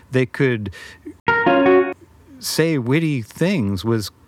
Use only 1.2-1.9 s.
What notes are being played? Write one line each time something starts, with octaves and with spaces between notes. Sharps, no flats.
A#4
C#4 F4
F#4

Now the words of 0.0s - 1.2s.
they could